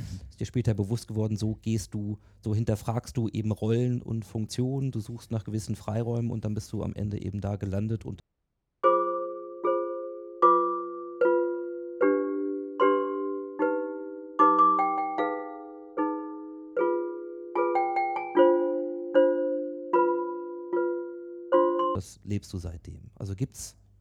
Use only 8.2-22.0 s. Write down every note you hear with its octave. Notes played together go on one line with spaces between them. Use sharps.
F4 G#4 C5 D6
F4 G#4 C5
F4 B4 D6
F4 B4
D4 G4 B4
D4 G4 B4 C6
D#4 G4 B4
D#4 G4 B4 D6
D6
G5
G5
D#4 G#4 B4 F5
D#4 G#4 B4
F4 G#4 B4
F4 G#4 B4 G#5
G5
G5
G#5
D4 F4 C5
D4 F4 C5
F4 B4 B5
F4 B4
D4 F4 C5 C6
C6